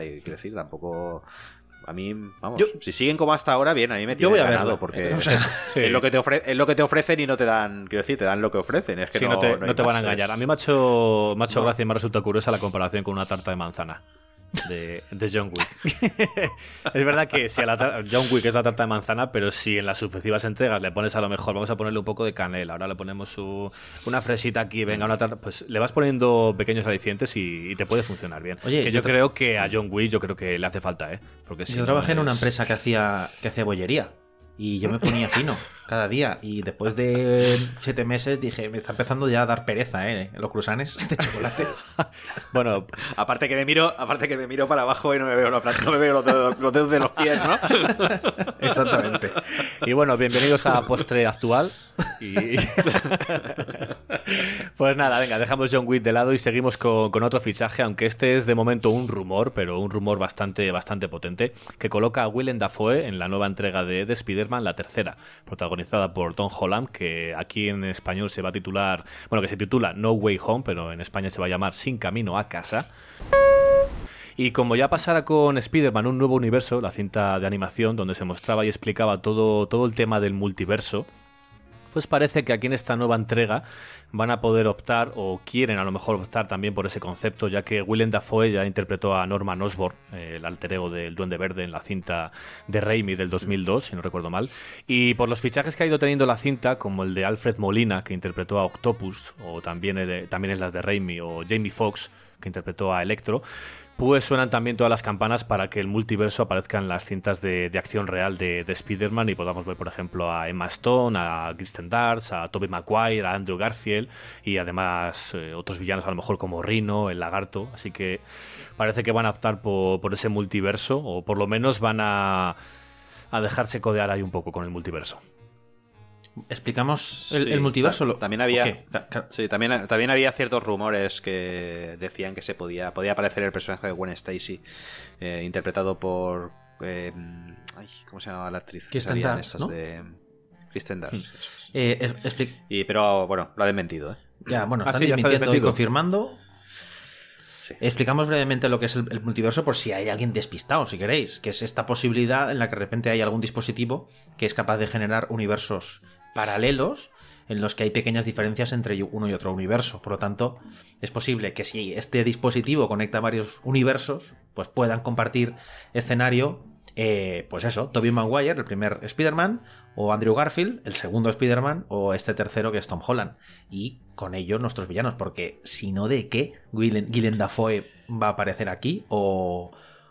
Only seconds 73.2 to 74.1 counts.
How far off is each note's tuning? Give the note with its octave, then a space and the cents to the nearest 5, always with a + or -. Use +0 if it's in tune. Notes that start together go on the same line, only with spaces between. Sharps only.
C#5 -10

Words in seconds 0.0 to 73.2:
Y quiero decir, tampoco. A mí, vamos, Yo- si siguen como hasta ahora, bien, a mí me Yo tiene voy a ganado porque eh, o sea, sí. es, lo que te ofre- es lo que te ofrecen y no te dan, quiero decir, te dan lo que ofrecen. Es que Sí, no, no, te, no te van a engañar. A mí me ha hecho, me ha hecho gracia y me ha resultado curiosa la comparación con una tarta de manzana de, de John Wick. es verdad que si a la John Wick es la tarta de manzana, pero si en las sucesivas entregas le pones a lo mejor, vamos a ponerle un poco de canela, ahora le ponemos su- una fresita aquí, venga, una tarta, pues le vas poniendo pequeños alicientes y, y te puede funcionar bien. Oye, que yo creo que a John Wick yo creo que le hace falta, ¿eh? Porque si Yo no trabajé en una es- empresa que hacía, que hacía bollería. Y yo me ponía fino cada día. Y después de siete meses dije, me está empezando ya a dar pereza, ¿eh? Los cruzanes de chocolate. Bueno, Aparte que me miro, aparte que me miro para abajo y no me veo, la pla- no me veo los, dedos, los dedos de los pies, ¿no? Exactamente. Y bueno, bienvenidos a Postre Actual. Y... pues nada, venga, dejamos John Wick de lado y seguimos con, con otro fichaje, aunque este es de momento un rumor, pero un rumor bastante, bastante potente, que coloca a Willem Dafoe en la nueva entrega de, de Spider-Man, la tercera, protagonizada por Tom Holland, que aquí en español se va a titular, bueno, que se titula No Way Home, pero en España se va a llamar Sin Camino a Casa.